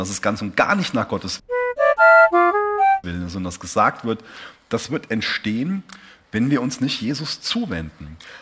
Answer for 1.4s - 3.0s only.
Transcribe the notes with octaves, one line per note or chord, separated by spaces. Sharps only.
B4
C#5 D5 E5
E5 A5 F6
F4 D6
G#4
G5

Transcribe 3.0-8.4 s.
Willen ist und dass gesagt wird, das wird entstehen, wenn wir uns nicht Jesus zuwenden.